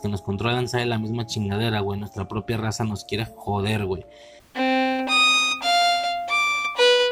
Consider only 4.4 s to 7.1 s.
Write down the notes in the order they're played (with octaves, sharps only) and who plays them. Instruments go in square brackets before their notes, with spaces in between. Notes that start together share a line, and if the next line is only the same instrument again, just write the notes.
[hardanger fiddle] C4
D#6
F5
D6
B4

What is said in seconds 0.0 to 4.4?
que nos controlan, sale la misma chingadera, güey, nuestra propia raza nos quiere joder, güey.